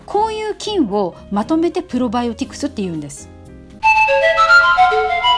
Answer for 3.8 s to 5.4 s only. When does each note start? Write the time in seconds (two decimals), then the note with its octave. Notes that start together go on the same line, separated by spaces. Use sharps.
3.83 A5
3.95 A5
4.07 C#5
4.21 E5
4.36 E6
4.48 F6
4.62 C6
4.76 F#5
4.91 A4
5.08 F5
5.22 B5